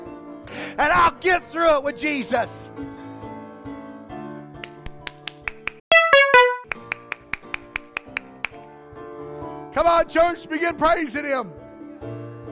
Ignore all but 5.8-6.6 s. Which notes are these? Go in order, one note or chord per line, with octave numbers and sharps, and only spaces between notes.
E5
C#5
B4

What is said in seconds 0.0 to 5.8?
And I'll get through it with Jesus.